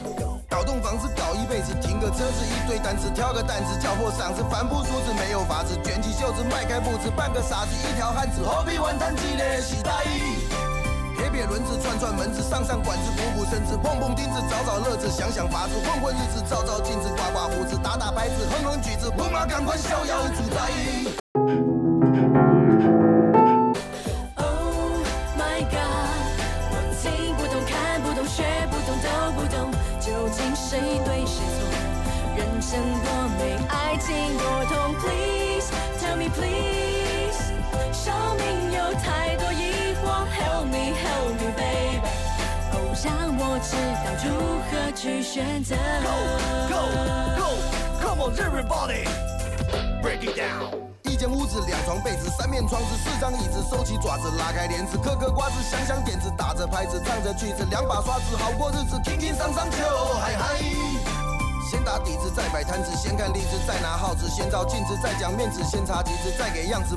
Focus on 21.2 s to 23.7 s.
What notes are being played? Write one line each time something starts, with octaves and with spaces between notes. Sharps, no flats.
C3 G#4 G#5
E2
E2
E3
C3
D2
D2
F3
A2
A1
A1
F3
B2 A4 A5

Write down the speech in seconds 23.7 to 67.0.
Oh my God，我听不懂，看不懂，学不懂，都不懂，究竟谁对谁错？人生多美，爱情多痛。Please Tell me please，生命有太多疑惑，Help me help me 哦，让我知道如何去选择。Go go go come on everybody break it down。一间屋子，两床被子，三面窗子，四张椅子，收起爪子，拉开帘子，嗑嗑瓜子，想想点子，打着拍子，唱着曲子，两把刷子，好过日子，轻轻松松就嗨嗨。先打底子，再摆摊子，先看例子，再拿号子，先照镜子，再讲面子，先擦旗子，再给样子。